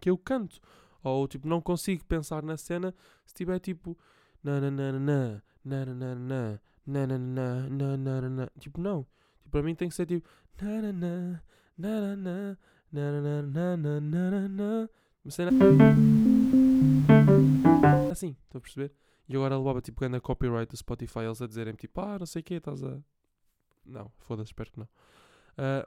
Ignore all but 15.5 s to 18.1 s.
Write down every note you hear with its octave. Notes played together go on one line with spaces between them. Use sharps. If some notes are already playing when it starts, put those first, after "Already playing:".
Already playing: C4
G3
D3
A3
A3
C4
C4
D3
D3 A3
G3
C4
E3 D4
D3
C5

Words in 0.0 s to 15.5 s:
que eu canto. Ou tipo, não consigo pensar na cena se tiver tipo. Tipo, não. Tipo, para mim tem que ser tipo. Uma cena